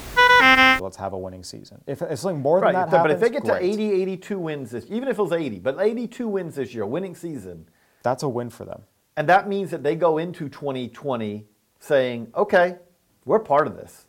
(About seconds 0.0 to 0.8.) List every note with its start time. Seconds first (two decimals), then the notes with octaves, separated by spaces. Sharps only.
0.17 B4
0.29 B4
0.41 C4
0.56 C4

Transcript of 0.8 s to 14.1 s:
let's have a winning season. If, if something more Right, than that but happens, if they get great. to 80, 82 wins this, even if it was 80, but 82 wins this year, winning season, that's a win for them. And that means that they go into 2020 saying, okay, we're part of this.